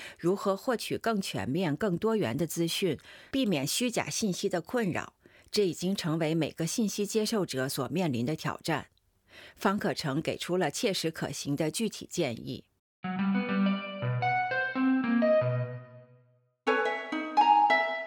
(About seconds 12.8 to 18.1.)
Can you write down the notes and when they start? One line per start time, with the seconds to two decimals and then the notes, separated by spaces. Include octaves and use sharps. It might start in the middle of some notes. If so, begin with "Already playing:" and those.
13.04 F#3
13.19 G3
13.35 B3
13.49 G3
13.66 D5
14.02 B2
14.22 F#5
14.51 C5
14.75 C4
15.04 A#3
15.22 D#5
15.41 B2
16.67 A4 B4 C#5 G#5
16.85 E5
17.12 D#4
17.37 G#5 A#5
17.70 E5